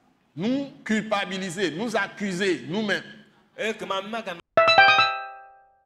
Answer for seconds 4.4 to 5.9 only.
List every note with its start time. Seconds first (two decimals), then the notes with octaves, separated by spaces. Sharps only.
4.57 E5
4.68 E6
4.78 G5
4.88 D#6
4.98 E6